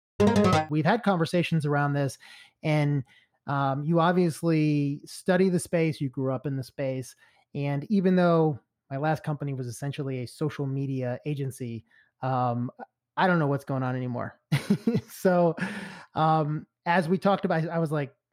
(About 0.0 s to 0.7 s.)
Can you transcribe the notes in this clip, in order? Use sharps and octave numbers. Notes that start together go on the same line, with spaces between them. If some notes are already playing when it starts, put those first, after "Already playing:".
G#3
A#3
G#3
F#3
D#3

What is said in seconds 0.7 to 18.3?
We've had conversations around this, and um, you obviously study the space, you grew up in the space. And even though my last company was essentially a social media agency, um, I don't know what's going on anymore. so, um, as we talked about, I was like,